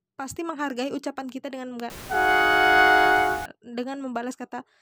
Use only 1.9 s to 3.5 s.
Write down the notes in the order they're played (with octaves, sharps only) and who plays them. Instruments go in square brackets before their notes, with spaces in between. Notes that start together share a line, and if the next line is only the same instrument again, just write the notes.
[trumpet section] D#4 F#4 G#4 F5 F#5